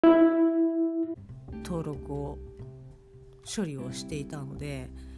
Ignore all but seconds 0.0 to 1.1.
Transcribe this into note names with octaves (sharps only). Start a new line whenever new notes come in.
E4